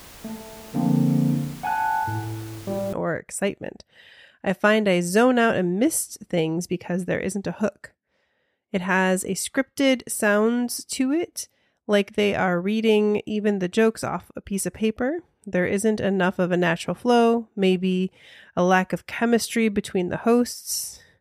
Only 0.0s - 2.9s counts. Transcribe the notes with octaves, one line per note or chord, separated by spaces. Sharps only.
A3
D3 F3 A#3 C4 D4
F#5 G#5 A5 F#6
A2
G3 F4